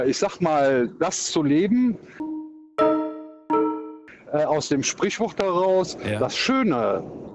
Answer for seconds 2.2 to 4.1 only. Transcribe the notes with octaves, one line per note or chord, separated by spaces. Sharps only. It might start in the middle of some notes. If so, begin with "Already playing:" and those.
Already playing: D#4
D#4 A4 D#5
D#4 A4